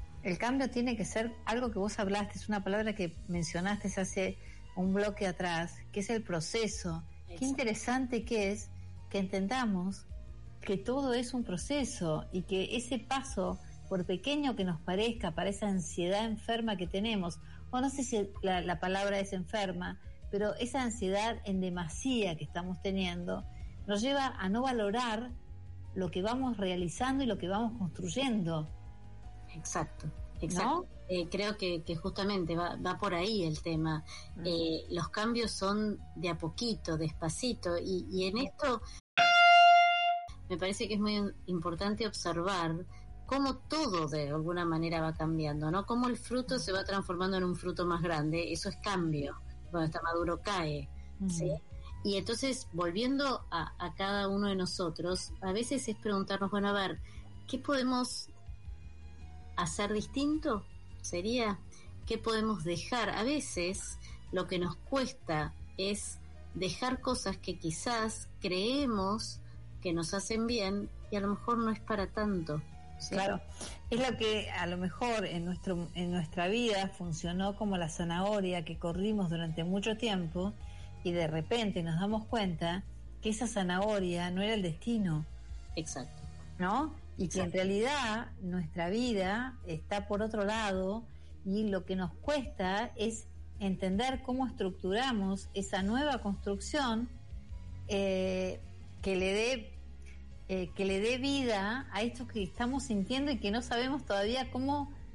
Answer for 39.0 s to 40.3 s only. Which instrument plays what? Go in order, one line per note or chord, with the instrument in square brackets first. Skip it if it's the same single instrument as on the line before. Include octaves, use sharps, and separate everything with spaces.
[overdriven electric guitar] F5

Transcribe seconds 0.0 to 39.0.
El cambio tiene que ser algo que vos hablaste, es una palabra que mencionaste hace un bloque atrás, que es el proceso. Qué interesante que es que entendamos que todo es un proceso y que ese paso, por pequeño que nos parezca, para esa ansiedad enferma que tenemos, o no sé si la, la palabra es enferma, pero esa ansiedad en demasía que estamos teniendo, nos lleva a no valorar lo que vamos realizando y lo que vamos construyendo. Exacto, exacto. Eh, creo que, que justamente va, va por ahí el tema. Eh, los cambios son de a poquito, despacito, y, y en esto